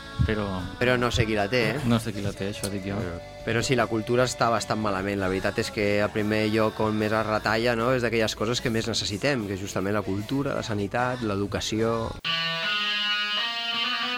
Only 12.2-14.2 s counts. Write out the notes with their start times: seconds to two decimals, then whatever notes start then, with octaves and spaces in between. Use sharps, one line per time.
12.25 E3
12.62 G#3
13.37 A#3
13.74 A#3
13.84 B3
13.93 A#3
14.02 B3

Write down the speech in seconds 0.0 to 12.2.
però però no sé qui la té, eh? no sé qui la té, això dic jo. Però sí, la cultura està bastant malament. La veritat és que el primer lloc on més es retalla no, és d'aquelles coses que més necessitem, que és justament la cultura, la sanitat, l'educació...